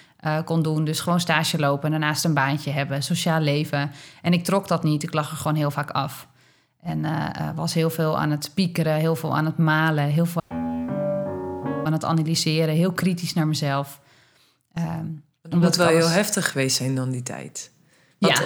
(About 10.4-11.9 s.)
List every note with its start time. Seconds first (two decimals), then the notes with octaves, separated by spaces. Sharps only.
10.51 E2
10.88 D3 G3
11.25 F#2
11.62 D3 A#3 C#4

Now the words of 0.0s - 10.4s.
uh, kon doen. Dus gewoon stage lopen, daarnaast een baantje hebben, sociaal leven. En ik trok dat niet, ik lag er gewoon heel vaak af. En uh, was heel veel aan het piekeren, heel veel aan het malen, heel veel